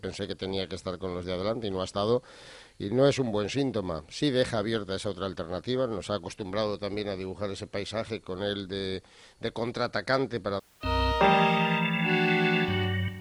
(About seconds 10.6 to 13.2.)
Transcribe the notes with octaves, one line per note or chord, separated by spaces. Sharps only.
B1 F#2 C4 A#4 D#5
E3 F3 G3 A3
D4 F#4
G2 F#3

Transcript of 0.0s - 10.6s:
pensé que tenía que estar con los de adelante y no ha estado y no es un buen síntoma. Sí deja abierta esa otra alternativa, nos ha acostumbrado también a dibujar ese paisaje con él de, de contraatacante para